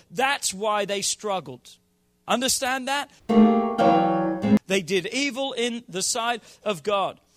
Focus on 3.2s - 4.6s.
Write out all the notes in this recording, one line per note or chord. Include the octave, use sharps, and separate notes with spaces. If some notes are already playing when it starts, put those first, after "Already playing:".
A3 A#3 D#4 G4 G#4
E3 F#3 C#5 D5 F5 G5
G3 G#3 C4